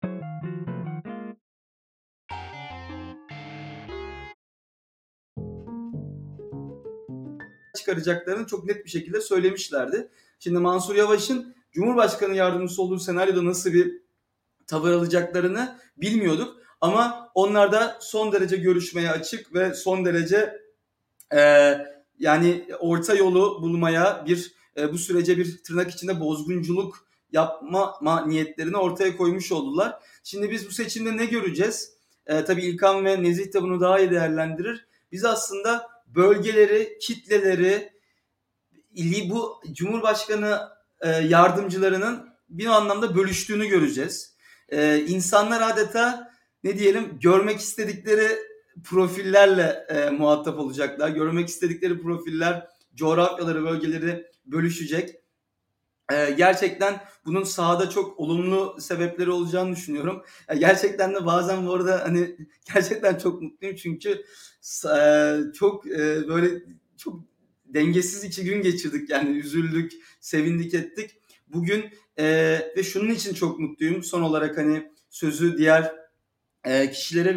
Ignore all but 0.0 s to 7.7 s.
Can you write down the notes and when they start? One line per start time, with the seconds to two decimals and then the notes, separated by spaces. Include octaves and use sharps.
0.03 F#3 E4 G#4 C5 C#5
0.20 D#3 F5
0.41 D#3 F3 F#4
0.67 C3 F3 F#3 A3 A#3 B4
0.83 D#3 F3 F#5
1.05 G#3 A#3 D#4 F4
2.31 F2 G4 A#4 F#5 G#5 A#5
2.53 C#3 D4
2.70 F2 C4
2.89 D#4
3.31 G#2 D3 A4 F5
3.88 C#2 F4 G4 G#4
5.37 E1
5.67 A#3
5.93 G1
6.39 G#4
6.52 C#2
6.69 B4
6.85 A4
7.08 C3
7.25 D4
7.40 A6